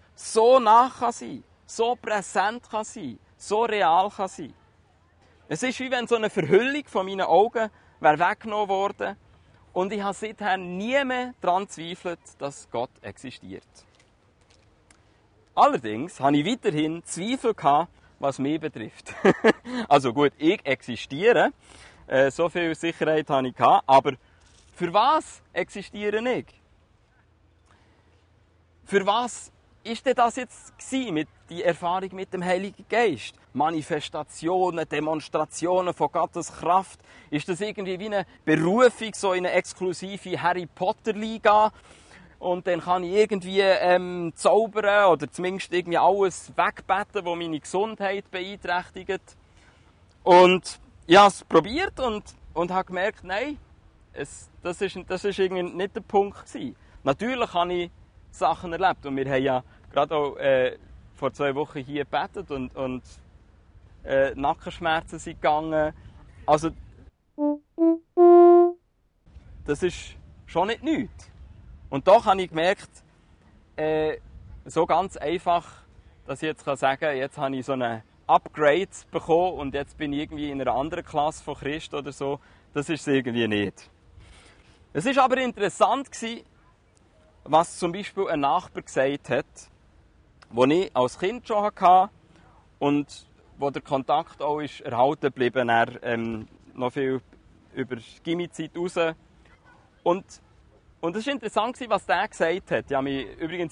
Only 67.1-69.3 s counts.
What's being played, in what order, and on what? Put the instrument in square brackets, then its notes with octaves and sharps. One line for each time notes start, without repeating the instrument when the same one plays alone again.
[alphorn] D4
E4
F4